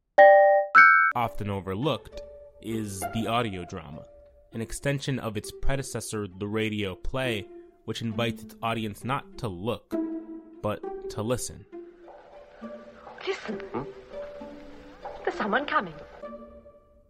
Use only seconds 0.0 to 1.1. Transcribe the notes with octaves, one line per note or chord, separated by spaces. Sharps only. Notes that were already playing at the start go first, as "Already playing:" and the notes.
D5 G5 A#6
E6 F#6 G6 C#7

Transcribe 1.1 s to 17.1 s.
often overlooked, is the audio drama an extension of its predecessor, the radio play, which invites its audience not to look, but to listen. Listen. Hmm? There's someone coming.